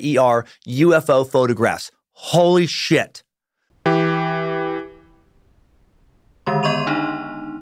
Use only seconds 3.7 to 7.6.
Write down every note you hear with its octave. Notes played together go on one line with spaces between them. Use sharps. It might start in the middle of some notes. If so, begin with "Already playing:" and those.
E3 G4
D3 D#3 G#3 C6
B3 D#5 C6 C#6 D#7 F7
D4 D#4